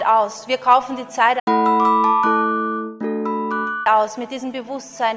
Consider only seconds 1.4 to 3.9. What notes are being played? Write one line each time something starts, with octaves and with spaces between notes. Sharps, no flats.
A3 E4 A4 F#5 B5
B5 E6
D6
B5 E6
A5 D6
A3 E4 A4 D6 F#6
A3 D4 F#4 A4
B5 E6
D6 F#6
F#6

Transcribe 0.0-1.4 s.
aus. Wir kaufen die Zeit